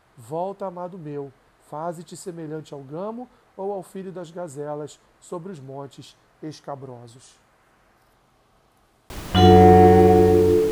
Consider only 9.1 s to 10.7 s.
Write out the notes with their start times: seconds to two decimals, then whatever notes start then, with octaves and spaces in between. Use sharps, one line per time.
9.35 F#2 F#3 D4 F4 A4 F#5